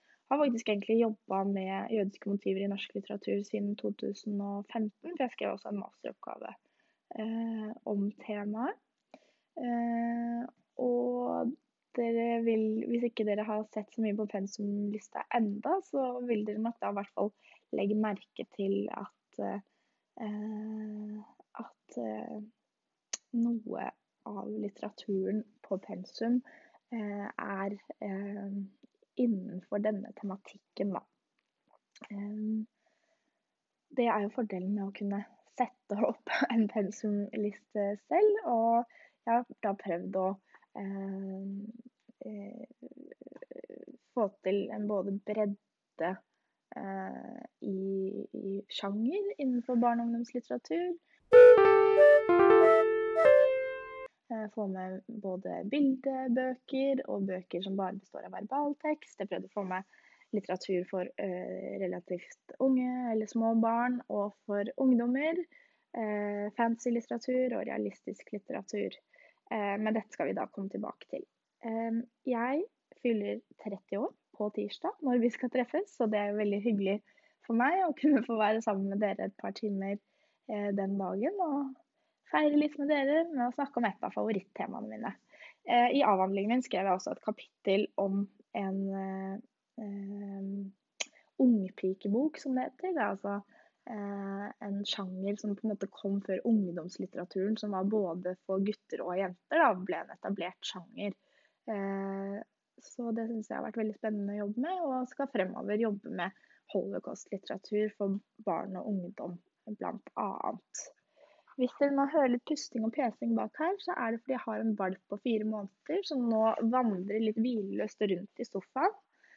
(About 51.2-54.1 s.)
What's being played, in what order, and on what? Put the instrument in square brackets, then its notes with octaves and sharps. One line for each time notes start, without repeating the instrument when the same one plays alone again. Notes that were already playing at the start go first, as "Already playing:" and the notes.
[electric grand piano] A4 [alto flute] B4
[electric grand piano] G4
A4
[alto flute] D5
[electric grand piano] F4
G4
A4
[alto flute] E5
E5
[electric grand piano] C5 [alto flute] D5